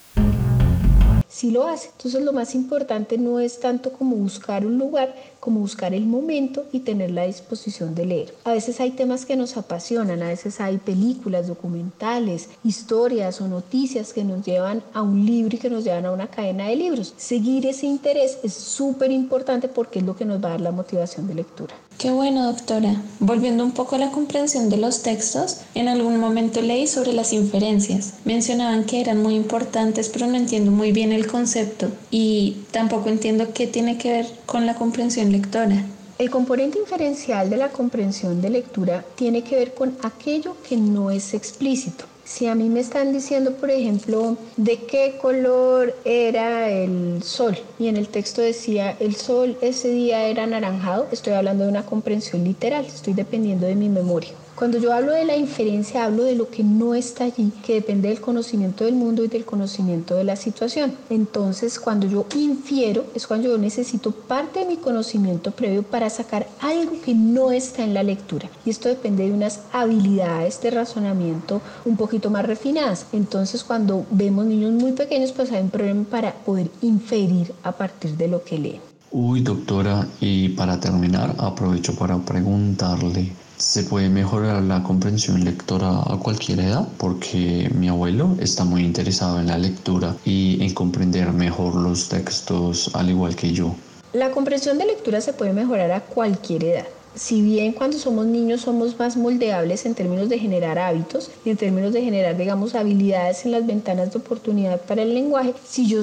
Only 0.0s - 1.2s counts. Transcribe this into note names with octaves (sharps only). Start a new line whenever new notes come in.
G#2 D3
B1
F2
G1 C2
A1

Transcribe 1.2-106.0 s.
sí lo hace. Entonces lo más importante no es tanto como buscar un lugar, como buscar el momento y tener la disposición de leer. A veces hay temas que nos apasionan, a veces hay películas, documentales, historias o noticias que nos llevan a un libro y que nos llevan a una cadena de libros. Seguir ese interés es súper importante porque es lo que nos va a dar la motivación de lectura. Qué bueno, doctora. Volviendo un poco a la comprensión de los textos, en algún momento leí sobre las inferencias. Mencionaban que eran muy importantes, pero no entiendo muy bien el concepto y tampoco entiendo qué tiene que ver con la comprensión lectora. El componente inferencial de la comprensión de lectura tiene que ver con aquello que no es explícito. Si a mí me están diciendo, por ejemplo, de qué color era el sol y en el texto decía el sol ese día era anaranjado, estoy hablando de una comprensión literal, estoy dependiendo de mi memoria. Cuando yo hablo de la inferencia, hablo de lo que no está allí, que depende del conocimiento del mundo y del conocimiento de la situación. Entonces, cuando yo infiero, es cuando yo necesito parte de mi conocimiento previo para sacar algo que no está en la lectura. Y esto depende de unas habilidades de razonamiento un poquito más refinadas. Entonces, cuando vemos niños muy pequeños, pues hay un problema para poder inferir a partir de lo que leen. Uy, doctora, y para terminar, aprovecho para preguntarle, ¿Se puede mejorar la comprensión lectora a cualquier edad? Porque mi abuelo está muy interesado en la lectura y en comprender mejor los textos al igual que yo. La comprensión de lectura se puede mejorar a cualquier edad. Si bien cuando somos niños somos más moldeables en términos de generar hábitos y en términos de generar, digamos, habilidades en las ventanas de oportunidad para el lenguaje, si yo